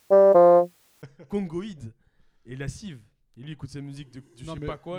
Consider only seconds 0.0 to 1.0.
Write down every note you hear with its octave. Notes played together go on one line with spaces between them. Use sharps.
G3
F3